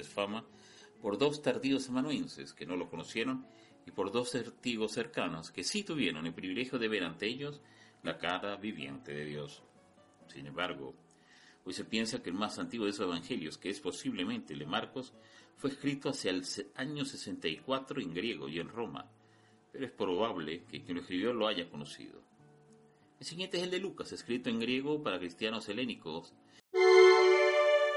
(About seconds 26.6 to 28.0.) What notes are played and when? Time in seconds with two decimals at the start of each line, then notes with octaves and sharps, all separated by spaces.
26.72 F#4 A4 C6 C7
27.16 D5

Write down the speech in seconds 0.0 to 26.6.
es fama, por dos tardíos amanuenses que no lo conocieron y por dos testigos cercanos que sí tuvieron el privilegio de ver ante ellos la cara viviente de Dios. Sin embargo, Hoy se piensa que el más antiguo de esos evangelios, que es posiblemente el de Marcos, fue escrito hacia el año 64 en griego y en Roma, pero es probable que quien lo escribió lo haya conocido. El siguiente es el de Lucas, escrito en griego para cristianos helénicos